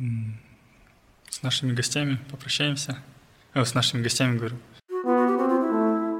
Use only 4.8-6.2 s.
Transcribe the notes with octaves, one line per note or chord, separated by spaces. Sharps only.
F#4
B3 F4
F#4
G4
C4 F#4
F4
E4
A3